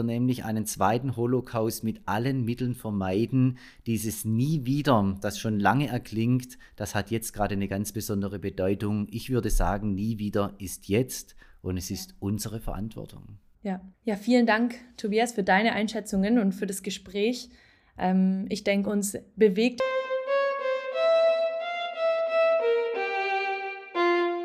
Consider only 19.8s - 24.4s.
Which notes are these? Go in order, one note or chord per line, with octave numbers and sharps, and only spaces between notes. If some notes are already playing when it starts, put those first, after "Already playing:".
Already playing: C5
C#5
C5
E5
F5
E5
E5
A#4
G4
F4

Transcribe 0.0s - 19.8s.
nämlich einen zweiten Holocaust mit allen Mitteln vermeiden. Dieses nie wieder, das schon lange erklingt, das hat jetzt gerade eine ganz besondere Bedeutung. Ich würde sagen, nie wieder ist jetzt und es ist unsere Verantwortung. Ja, ja vielen Dank, Tobias, für deine Einschätzungen und für das Gespräch. Ähm, ich denke, uns bewegt